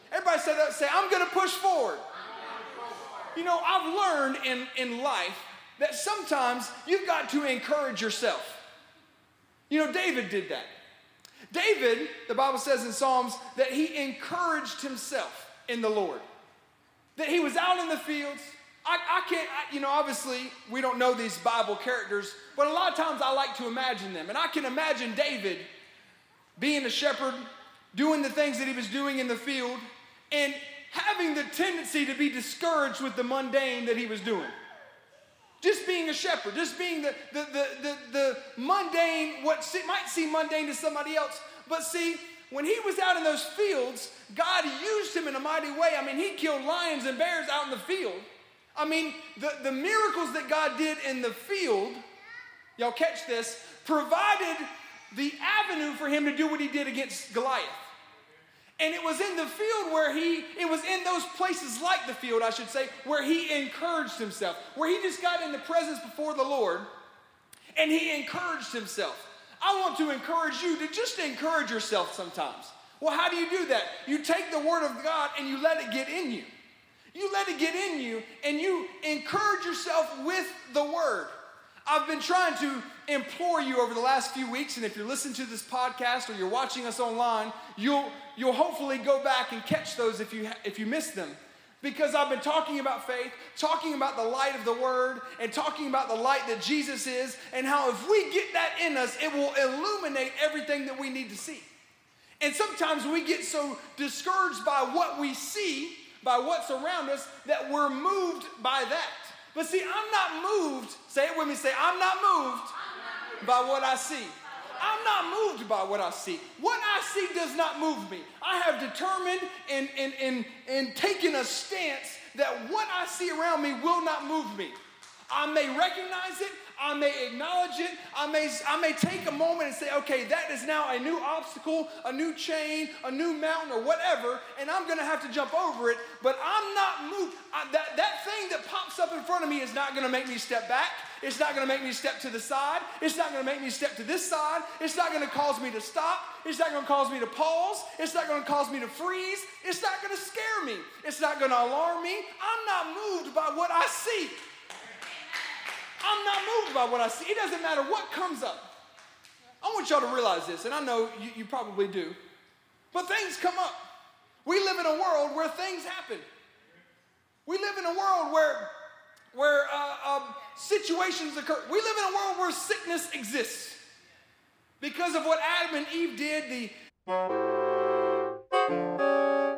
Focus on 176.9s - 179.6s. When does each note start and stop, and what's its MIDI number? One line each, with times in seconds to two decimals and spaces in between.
177.08 177.27 54
177.28 178.38 45
177.28 178.38 64
177.28 178.38 66
177.28 178.38 67
177.28 178.38 72
178.52 178.65 66
178.52 178.65 68
178.52 178.65 72
178.68 178.96 50
178.68 178.96 53
178.98 179.53 61
178.98 179.53 67
178.98 179.53 68
178.98 179.53 73
178.98 179.53 74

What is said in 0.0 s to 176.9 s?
Everybody say that, say, I'm gonna push forward. You know, I've learned in, in life that sometimes you've got to encourage yourself. You know, David did that. David, the Bible says in Psalms, that he encouraged himself in the Lord. That he was out in the fields. I, I can't, I, you know, obviously we don't know these Bible characters, but a lot of times I like to imagine them. And I can imagine David being a shepherd, doing the things that he was doing in the field, and having the tendency to be discouraged with the mundane that he was doing. Just being a shepherd, just being the, the, the, the, the mundane, what might seem mundane to somebody else. But see, when he was out in those fields, God used him in a mighty way. I mean, he killed lions and bears out in the field. I mean, the, the miracles that God did in the field, y'all catch this, provided the avenue for him to do what he did against Goliath. And it was in the field where he, it was in those places like the field, I should say, where he encouraged himself, where he just got in the presence before the Lord and he encouraged himself. I want to encourage you to just encourage yourself sometimes. Well, how do you do that? You take the Word of God and you let it get in you. You let it get in you and you encourage yourself with the Word. I've been trying to implore you over the last few weeks, and if you're listening to this podcast or you're watching us online, you'll, you'll hopefully go back and catch those if you, if you missed them. Because I've been talking about faith, talking about the light of the Word, and talking about the light that Jesus is, and how if we get that in us, it will illuminate everything that we need to see. And sometimes we get so discouraged by what we see, by what's around us, that we're moved by that. But see, I'm not moved. Say it with me. Say, I'm not moved, by what I see. I'm not moved by what I see. What I see does not move me. I have determined and, and, and, and taken a stance that what I see around me will not move me. I may recognize it, I may acknowledge it, I may, I may take a moment and say, okay, that is now a new obstacle, a new chain, a new mountain, or whatever, and I'm gonna have to jump over it, but I'm not moved. I, that, that thing that pops up in front of me is not gonna make me step back. It's not gonna make me step to the side. It's not gonna make me step to this side. It's not gonna cause me to stop. It's not gonna cause me to pause. It's not gonna cause me to freeze. It's not gonna scare me. It's not gonna alarm me. I'm not moved by what I see. I'm not moved by what I see. It doesn't matter what comes up. I want y'all to realize this, and I know you, you probably do, but things come up. We live in a world where things happen. We live in a world where, where uh, um, situations occur. We live in a world where sickness exists. Because of what Adam and Eve did, the,